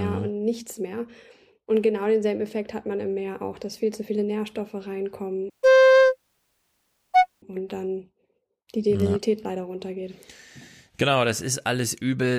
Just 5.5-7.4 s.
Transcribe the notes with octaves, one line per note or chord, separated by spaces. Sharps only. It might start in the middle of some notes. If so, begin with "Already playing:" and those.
C5
F#5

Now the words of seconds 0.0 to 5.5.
mehr und nichts mehr. Und genau denselben Effekt hat man im Meer auch, dass viel zu viele Nährstoffe reinkommen